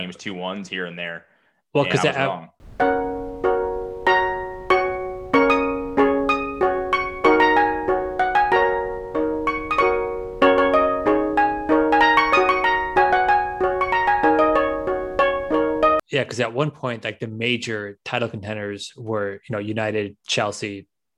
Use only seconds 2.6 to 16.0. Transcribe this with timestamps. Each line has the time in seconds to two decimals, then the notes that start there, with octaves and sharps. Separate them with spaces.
2.80 C#4 A#4 C#5 F#5
3.44 F#4 A#4 C#5
4.07 F#4 C#5 A#5
4.70 F#4 C#5 C#6
5.34 C#4 A#4 C#5 C#6
5.50 D#6
5.97 C#4 G#4 C#5
6.29 D#6
6.61 F#4 C#5
6.93 C#6
7.24 D#4 F#4 A#4 C#5 C#6
7.40 A#5
7.57 G#5
7.88 F#4 C#5
8.19 F#5
8.35 G#5
8.52 F#4 A#4 C#5 A#5
9.15 D#4 A#4 C#5
9.47 C#6
9.71 D#6
9.78 F#4 A#4 C#5 C#6
10.42 C#4 F#4 A#4 C#5
10.58 C#5
10.74 D#5
11.06 D#4 G#4 C#5
11.37 G#5
11.69 D#4 A#4 C#5
11.92 G#5
12.01 A#5
12.17 C#6
12.32 F#4 C#5 D#6
12.49 C#6
12.64 A#5
12.96 F#4 C#5 G#5
13.13 F#5
13.29 G#5
13.61 F#4 C#5
13.81 C#6
13.92 A#5
14.07 G#5
14.23 D#4 A#4 C#5 G#5
14.39 D#5
14.55 C#5
14.87 F#4 C#5
15.19 C#5
15.51 D#4 A#4 C#5
15.83 D#5